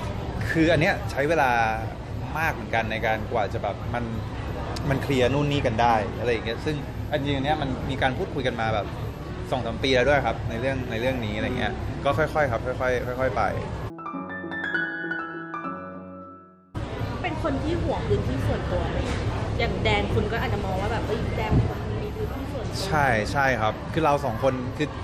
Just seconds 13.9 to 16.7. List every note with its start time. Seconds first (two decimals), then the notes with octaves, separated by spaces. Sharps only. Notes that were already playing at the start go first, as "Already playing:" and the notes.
Already playing: E3
13.98 E6
14.06 D6
14.13 F#2
14.29 A6
14.43 E3
14.51 A6
14.64 G#6
14.73 E3 F#6
15.04 E3
15.11 F#6
15.19 E6
15.34 E3
15.54 D6
15.64 F#2 E6
15.95 F#2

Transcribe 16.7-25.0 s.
เป็นคนที่ห่วงพื้นที่ส่วนตัวไหมอย่างแดนคุณก็อาจจะมองว่าแบบเอ้ยแดนเป็นคนมีพื้นที่ส่วนตัวใช่ใช่ครับ คือเราสองคนคือ